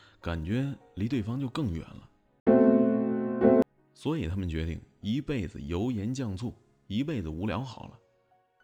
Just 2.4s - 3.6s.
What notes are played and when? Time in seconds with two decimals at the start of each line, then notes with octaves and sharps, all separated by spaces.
2.47 B2 A3 C4 F#4
3.41 B2 A3 C4 F#4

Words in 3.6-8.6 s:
所以他们决定一辈子油盐酱醋，一辈子无聊好了。